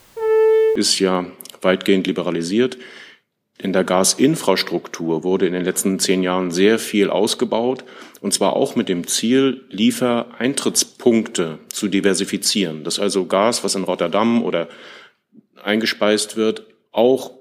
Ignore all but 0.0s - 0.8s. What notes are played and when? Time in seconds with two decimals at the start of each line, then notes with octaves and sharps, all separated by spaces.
0.18 A4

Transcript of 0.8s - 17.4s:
ist ja weitgehend liberalisiert. In der Gasinfrastruktur wurde in den letzten zehn Jahren sehr viel ausgebaut, und zwar auch mit dem Ziel, Liefereintrittspunkte zu diversifizieren. Dass also Gas, was in Rotterdam oder eingespeist wird, auch